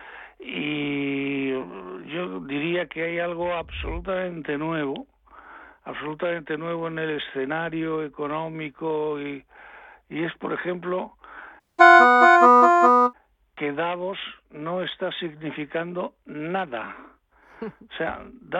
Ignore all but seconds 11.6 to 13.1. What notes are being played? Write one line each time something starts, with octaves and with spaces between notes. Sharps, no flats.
F4 F#5
B3
F4
B3
F4
B3